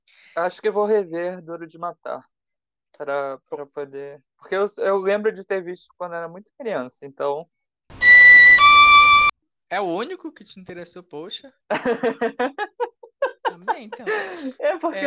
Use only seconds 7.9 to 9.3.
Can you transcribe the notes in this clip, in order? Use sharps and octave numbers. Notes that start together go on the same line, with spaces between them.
B6
D6